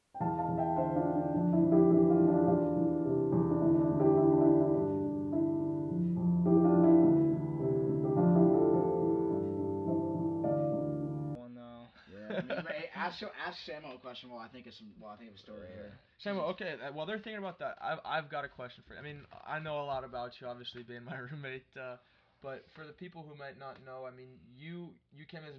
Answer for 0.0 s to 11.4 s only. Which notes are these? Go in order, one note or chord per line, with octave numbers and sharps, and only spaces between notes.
G5
E2 F5 A5
F5 A5
E2
E5 G5
D3 C5 E5
D4 F4
D3
D4
F2 D4
E4
F2
E4 G4
E3 E4 G4
D4 F4
E3
D4 F4
G4
E2 D4 F4
E3
C3
E2
D4
D2 E4
D4
E4
D2
E4 G4
D3 E4
D4
E4
D3 D4
E4
G2 D4
G2
D3 E4
D3
F2
F2
E3 E4 G4
G4
D4 F4
E3
E4
D2
E3
C3
D2
G4
F2 D4 F4
E4 G4
F2
F4 A4
E3 A4 C5
E3
G2
G2
E3 C5 E5
E3
D2 D5 F5
D2
D3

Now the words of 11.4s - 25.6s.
one though. Yeah. I mean, hey, ask ask Samuel a question while I think of some. While I think of a story here. Samuel, okay. uh, While they're thinking about that, I've I've got a question for you. I mean, I know a lot about you, obviously being my roommate. Uh, but for the people who might not know, I mean, you you came as a